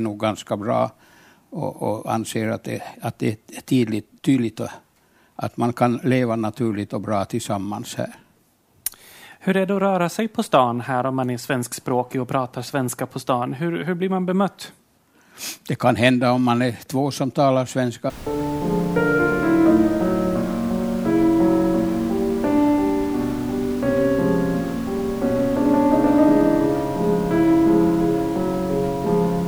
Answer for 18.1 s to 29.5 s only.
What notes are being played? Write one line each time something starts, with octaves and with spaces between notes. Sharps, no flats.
D3 A4
F3 G#3
D3 A#4
F4
F#3
E4
A2 D#4
F#3
A#2
F#3
C#3 E4
F#3
A#2
G3
A#2 D4
G3
B2
G3
C3 C#4
F3 G#3
A#2
G3
B2 C#4
G#3 D4
C#4
D4
C#3 D#4
D4
D#4
E3 G#3
C#3
F3 G#3
C#3 E4
F3 G#3
C#3
F#3
C#3
F3 G#3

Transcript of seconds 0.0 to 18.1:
nog ganska bra och, och anser att det, att det är tydligt, tydligt att man kan leva naturligt och bra tillsammans här. Hur är det att röra sig på stan här om man är svenskspråkig och pratar svenska på stan? Hur, hur blir man bemött? Det kan hända om man är två som talar svenska